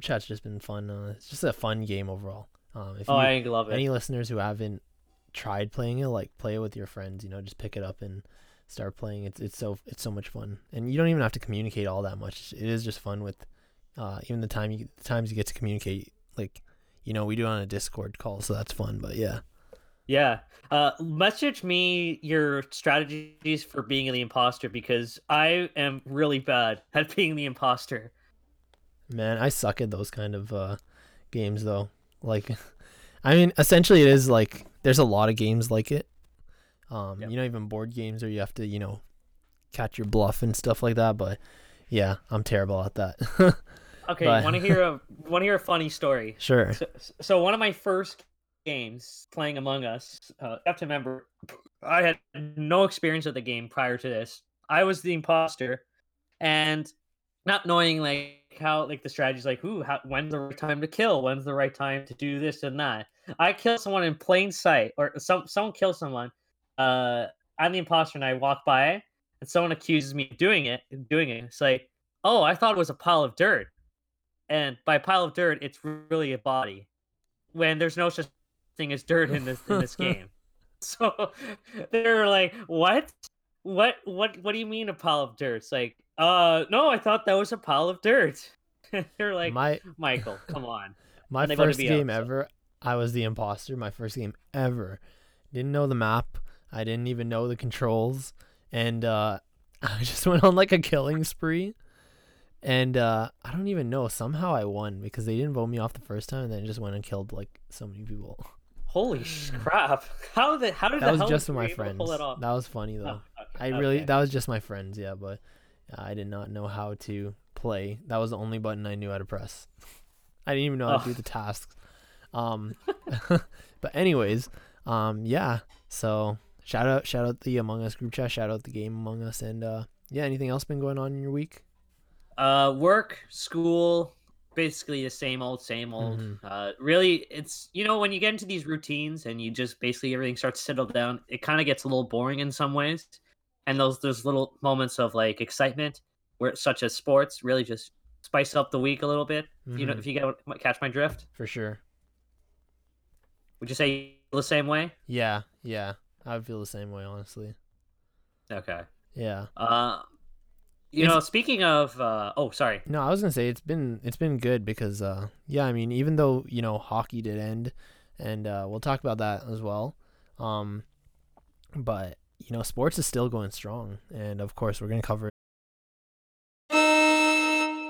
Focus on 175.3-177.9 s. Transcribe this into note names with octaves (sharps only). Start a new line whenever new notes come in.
D#4 E6